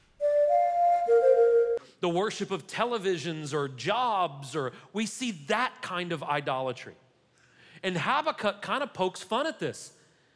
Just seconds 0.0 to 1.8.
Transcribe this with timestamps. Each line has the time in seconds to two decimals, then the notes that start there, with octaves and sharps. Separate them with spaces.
0.21 D5
0.49 F5
1.07 A#4
1.22 C5
1.36 A#4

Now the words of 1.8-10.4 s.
the worship of televisions or jobs, or we see that kind of idolatry. And Habakkuk kind of pokes fun at this.